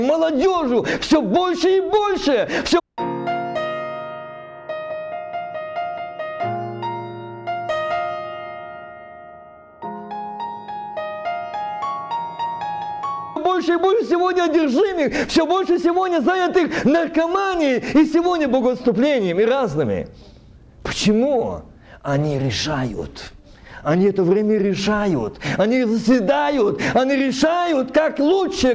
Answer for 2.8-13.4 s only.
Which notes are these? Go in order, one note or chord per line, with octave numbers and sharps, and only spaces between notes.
C#3 F3 A#3 A#5
F5
D#5
D#5
D#5
F5
F5
D#5
F5
F5
D#5
A#2 G#3 F4 F5
A#5
F5
D#5
F5
F3 G#3 F4 A#5
G#5
A#5
G#5
D#5
F5
G#5
C#6
A#5
A#5
G#5
G#5
C#6